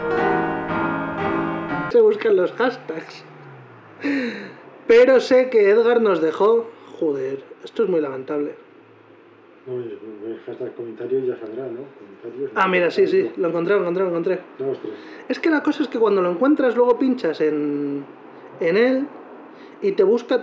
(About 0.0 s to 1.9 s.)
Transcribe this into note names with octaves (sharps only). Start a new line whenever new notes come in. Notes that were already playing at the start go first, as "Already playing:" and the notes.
Already playing: A1 A2 F3 G#3 A#4
F#4
A1 A2 F3 G#3 G4
A1 A2 F3 G#3
A1 A2 F3 G#3 G4
D3 F3